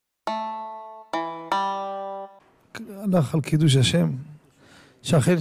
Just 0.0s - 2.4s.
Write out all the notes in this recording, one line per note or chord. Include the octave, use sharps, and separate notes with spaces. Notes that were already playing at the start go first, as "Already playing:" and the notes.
A3
E3
G3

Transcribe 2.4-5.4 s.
הלך על קידוש השם, שכן